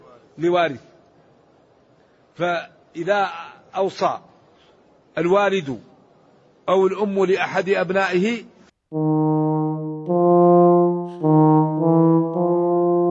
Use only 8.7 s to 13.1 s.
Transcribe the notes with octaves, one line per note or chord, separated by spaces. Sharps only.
D#3
F3
D#3
E3
F3